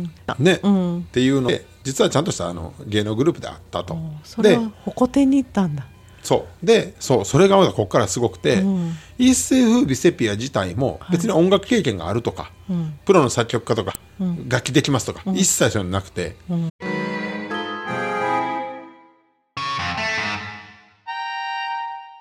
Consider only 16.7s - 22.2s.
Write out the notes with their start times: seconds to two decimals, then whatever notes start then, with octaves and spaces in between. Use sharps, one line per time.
16.82 D#3 F#3 G#3 B4
17.12 G#2
17.50 F4 A4 D#6 G#6 G7
17.86 B2 F3 G3 G#4 G5
18.21 C4 E4 C5 G#5 B5
19.57 C#3
19.79 F2
19.97 A3
20.18 G#2
21.08 G5 A#5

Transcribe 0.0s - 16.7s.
ね、ん。っていうので実はちゃんとしたあの芸能グループであったと。でそれはホコ天に行ったんだ。そう。でそうそれがまだここからすごくて、一世風靡セピア自体も別に音楽経験があるとか、プロの作曲家とか、楽器できますとか、一切そういうのなくて、